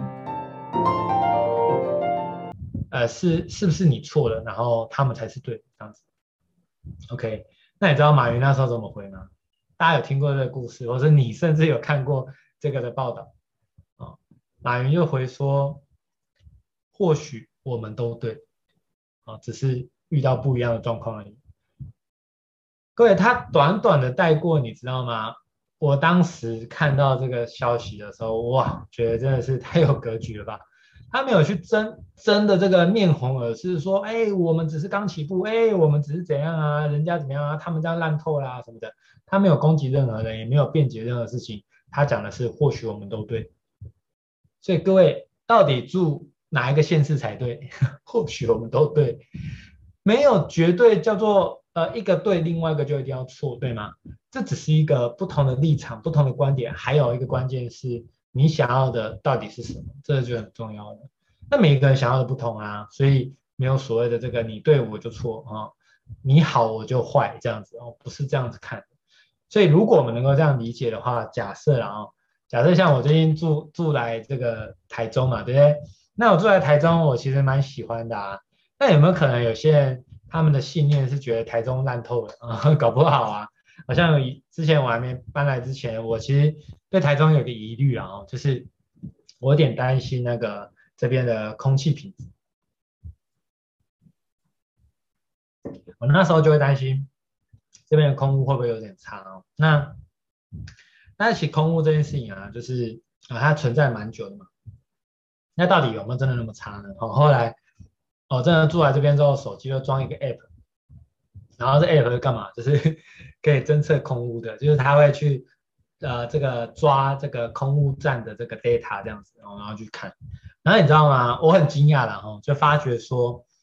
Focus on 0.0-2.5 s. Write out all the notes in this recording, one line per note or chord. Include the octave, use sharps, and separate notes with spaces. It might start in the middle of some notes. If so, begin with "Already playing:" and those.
Already playing: C3 G3
A5
A2 F3 A#5
C6
A5
G5
F5
D5
A#4
A#4
C3 F3 C5
D5
F5
A5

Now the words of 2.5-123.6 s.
呃是是不是你错了，然后他们才是对这样子？OK，那你知道马云那时候怎么回吗？大家有听过这个故事，或者你甚至有看过这个的报道啊？马云又回说，或许我们都对啊，只是遇到不一样的状况而已。各位，他短短的带过，你知道吗？我当时看到这个消息的时候，哇，觉得真的是太有格局了吧！他没有去争争的这个面红耳赤，说，哎，我们只是刚起步，哎，我们只是怎样啊，人家怎么样啊，他们这样烂透啦什么的。他没有攻击任何人，也没有辩解任何事情。他讲的是，或许我们都对。所以各位，到底住哪一个县市才对？或许我们都对，没有绝对叫做。呃，一个对，另外一个就一定要错，对吗？这只是一个不同的立场，不同的观点。还有一个关键是你想要的到底是什么，这就很重要了。那每一个人想要的不同啊，所以没有所谓的这个你对我就错啊，你好我就坏这样子哦，不是这样子看。所以如果我们能够这样理解的话，假设啊、哦，假设像我最近住住来这个台中嘛，对不对？那我住在台中，我其实蛮喜欢的啊。那有没有可能有些人？他们的信念是觉得台中烂透了，搞不好啊，好像之前我还没搬来之前，我其实对台中有个疑虑啊，就是我有点担心那个这边的空气品质。我那时候就会担心这边的空污会不会有点差哦。那但是其实空污这件事情啊，就是啊它存在蛮久的嘛，那到底有没有真的那么差呢？好，后来。哦，真的住来这边之后，手机就装一个 app，然后这 app 是干嘛？就是可以侦测空屋的，就是它会去 呃这个抓这个空屋站的这个 data 这样子，然后然后去看。然后你知道吗？我很惊讶了哈，就发觉说，